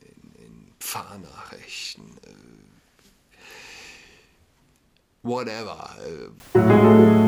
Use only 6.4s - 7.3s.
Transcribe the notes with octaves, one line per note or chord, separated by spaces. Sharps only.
A2 F#3 F#4
G#3 G#4
F#3
A3 A4
F#3